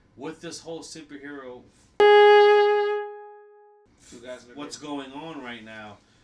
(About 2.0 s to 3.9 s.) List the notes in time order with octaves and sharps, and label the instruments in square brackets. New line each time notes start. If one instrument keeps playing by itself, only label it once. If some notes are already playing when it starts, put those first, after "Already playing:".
Already playing: [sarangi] G#4